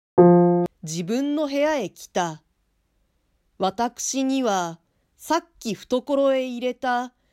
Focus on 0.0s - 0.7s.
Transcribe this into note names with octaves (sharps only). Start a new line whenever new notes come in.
F3